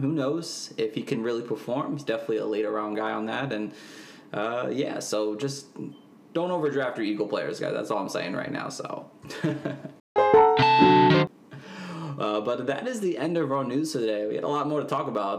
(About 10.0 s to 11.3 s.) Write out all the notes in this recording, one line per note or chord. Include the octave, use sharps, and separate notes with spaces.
G#4 C5
A4 F#5 A#5
C3 A5
D3 F#3
D#3 C5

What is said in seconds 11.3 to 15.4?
Uh, but that is the end of our news today. We had a lot more to talk about.